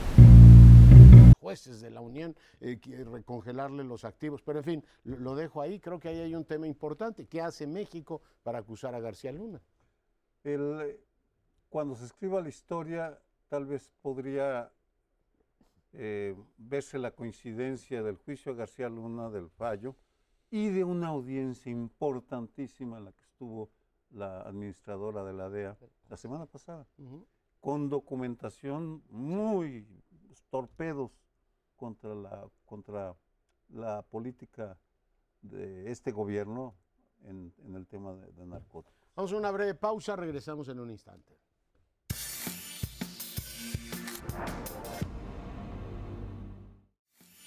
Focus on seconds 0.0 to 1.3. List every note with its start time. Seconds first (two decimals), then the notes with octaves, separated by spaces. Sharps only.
0.18 A#1
0.91 B1
1.12 A#1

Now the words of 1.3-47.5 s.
jueces de la Unión eh, recongelarle los activos. Pero en fin, lo dejo ahí. Creo que ahí hay un tema importante. ¿Qué hace México para acusar a García Luna? El cuando se escriba la historia, tal vez podría eh, verse la coincidencia del juicio a García Luna, del fallo, y de una audiencia importantísima en la que estuvo la administradora de la DEA la semana pasada, con documentación muy torpedos contra la, contra la política de este gobierno en, el tema de, de narcóticos. Vamos a una breve pausa, regresamos en un instante.